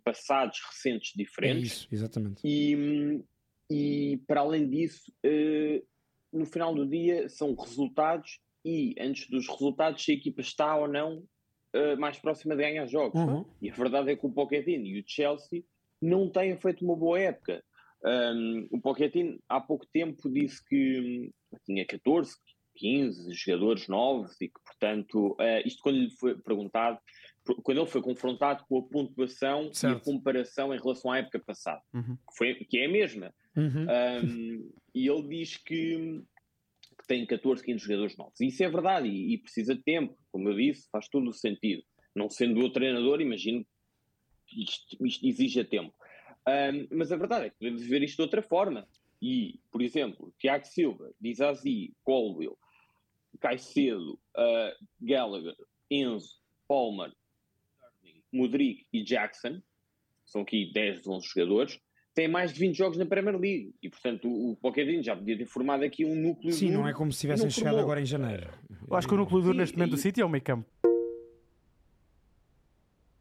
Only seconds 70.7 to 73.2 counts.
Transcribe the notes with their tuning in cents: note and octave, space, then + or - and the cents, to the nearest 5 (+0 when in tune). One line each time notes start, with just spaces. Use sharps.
F4 -15 A#4 +0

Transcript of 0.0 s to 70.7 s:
passados recentes diferentes. É isso, exatamente. E, e para além disso, uh, no final do dia, são resultados e antes dos resultados se a equipa está ou não uh, mais próxima de ganhar jogos. Uhum. E a verdade é que o Pochettino e o Chelsea não têm feito uma boa época. Um, o Pochettino há pouco tempo disse que um, tinha 14, 15 jogadores novos e que, portanto, uh, isto quando lhe foi perguntado, quando ele foi confrontado com a pontuação certo. e a comparação em relação à época passada, uhum. que, foi, que é a mesma. Uhum. Um, e ele diz que que tem 14, 15 jogadores novos. Isso é verdade e, e, precisa de tempo, como eu disse, faz todo o sentido. Não sendo o treinador, imagino que isto, isto exija tempo. Um, mas a verdade é que podemos ver isto de outra forma. E, por exemplo, Tiago Silva, Dizazi, Colwell, Caicedo, uh, Gallagher, Enzo, Palmer, Modric e Jackson, são aqui 10 11 jogadores, tem mais de 20 jogos na Premier League. E, portanto, o Pochettino já podia ter formado aqui um núcleo Sim, duro não é como se tivessem chegado formou. agora em janeiro. Eu acho que o núcleo duro neste momento do e- City é o meio campo.